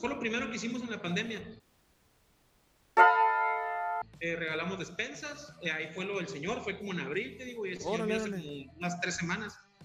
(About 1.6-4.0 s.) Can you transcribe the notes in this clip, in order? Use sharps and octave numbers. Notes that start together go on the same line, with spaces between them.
A4 D#5 F5 B5